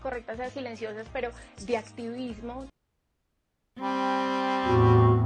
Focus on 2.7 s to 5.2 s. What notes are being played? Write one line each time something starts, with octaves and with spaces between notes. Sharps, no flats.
G3 C4
E2 A2 F#4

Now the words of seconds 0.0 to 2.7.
correcta sea silenciosas, pero de activismo